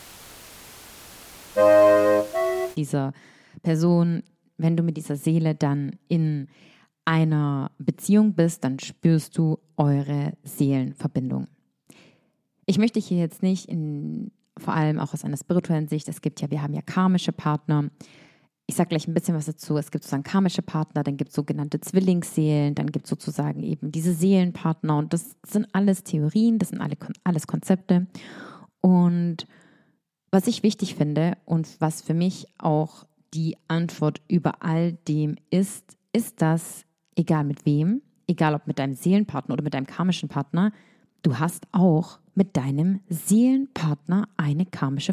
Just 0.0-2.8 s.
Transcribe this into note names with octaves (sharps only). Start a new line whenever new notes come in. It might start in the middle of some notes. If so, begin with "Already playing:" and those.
G#2 G#3 C5 D#5
F#4 E5